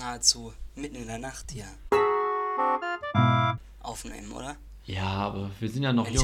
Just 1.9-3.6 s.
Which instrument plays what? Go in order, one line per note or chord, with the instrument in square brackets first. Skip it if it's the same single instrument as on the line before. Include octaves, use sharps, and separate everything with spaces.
[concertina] F#4 [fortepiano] G#4 A5 [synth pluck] A#5 E6 B6
[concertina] C4 D4 F#4
F4 F6
D5
[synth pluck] G#2 B2 [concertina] E4 F5 D6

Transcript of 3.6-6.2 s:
aufnehmen, oder? Ja, aber wir sind ja noch Wenn jung.